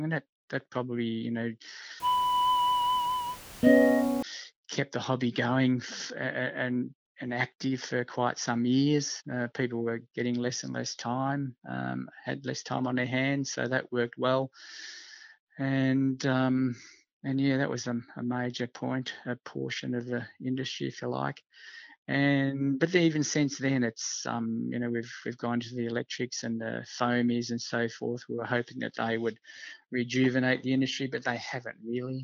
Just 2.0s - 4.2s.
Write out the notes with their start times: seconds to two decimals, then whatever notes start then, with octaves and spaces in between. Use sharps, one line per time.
2.02 B5
3.63 B3 C#4 D#5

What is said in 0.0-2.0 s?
And that that probably, you know,